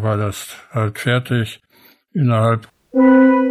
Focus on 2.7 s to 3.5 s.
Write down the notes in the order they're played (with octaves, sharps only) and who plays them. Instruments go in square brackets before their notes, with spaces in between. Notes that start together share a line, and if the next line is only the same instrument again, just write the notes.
[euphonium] C4 [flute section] B4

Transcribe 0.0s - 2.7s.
war das halt fertig. Innerhalb